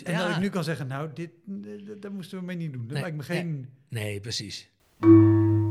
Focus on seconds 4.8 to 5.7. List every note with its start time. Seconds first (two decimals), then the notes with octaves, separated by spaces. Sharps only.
5.03 G#2 E4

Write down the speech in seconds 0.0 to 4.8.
En ja. dat ik nu kan zeggen, nou, dit, dat moesten we mee niet doen. Dat Nee, lijkt me geen... Nee, nee, precies.